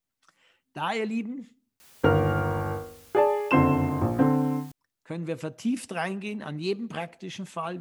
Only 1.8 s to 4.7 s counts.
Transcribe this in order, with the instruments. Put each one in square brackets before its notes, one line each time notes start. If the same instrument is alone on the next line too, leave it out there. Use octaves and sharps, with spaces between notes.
[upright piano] G1 D#2 A#4 F6
G#4 D5 A5
F#1 F2 D3 C4 C6 E7
A#1
D3 C4